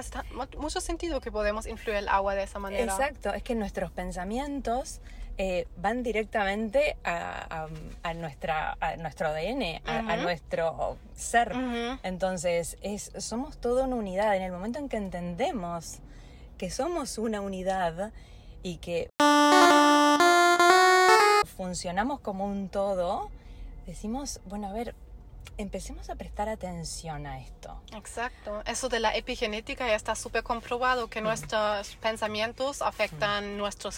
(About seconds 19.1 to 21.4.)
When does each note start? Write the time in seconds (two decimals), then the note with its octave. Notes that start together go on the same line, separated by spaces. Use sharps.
19.20 D4
19.52 F#4
19.61 F4
19.70 D4
20.20 F4
20.59 F4
20.70 F#4
21.09 A4
21.20 G#4